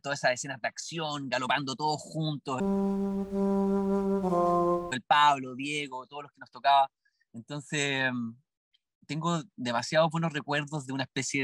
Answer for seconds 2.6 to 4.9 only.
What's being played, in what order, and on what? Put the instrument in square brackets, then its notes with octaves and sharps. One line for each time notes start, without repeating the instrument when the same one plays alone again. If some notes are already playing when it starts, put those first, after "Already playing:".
Already playing: [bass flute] G3
G3
F#3
F3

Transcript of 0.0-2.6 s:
todas esas escenas de acción, galopando todos juntos,